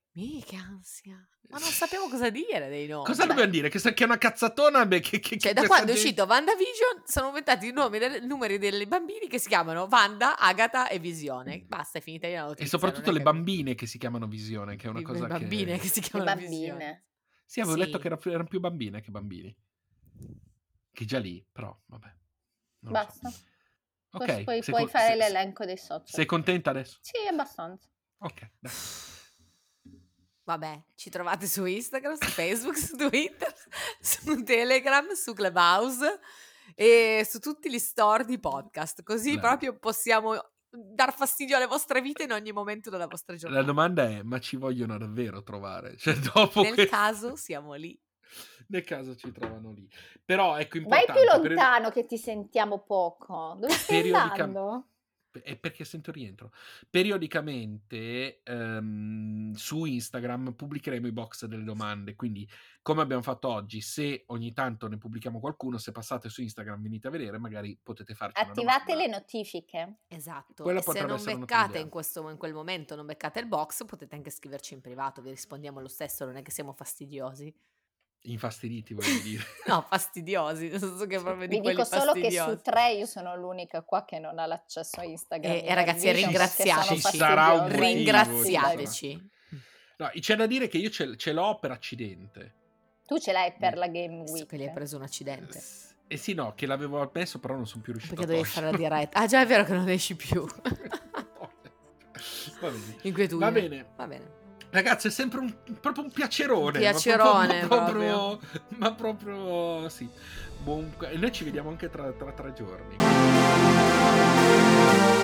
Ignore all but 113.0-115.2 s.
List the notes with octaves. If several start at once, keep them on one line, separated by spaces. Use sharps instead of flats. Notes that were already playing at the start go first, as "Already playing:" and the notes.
Already playing: E2 C3 F3 A3 G4
F4
G4
G4 A#4
A2 G3 G4 A#4